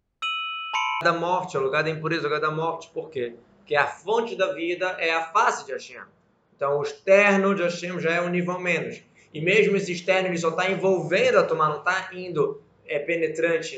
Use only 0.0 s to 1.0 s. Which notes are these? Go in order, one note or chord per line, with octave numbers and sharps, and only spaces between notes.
E6 D#7 F#7
A5 B5 C6 C#7 D7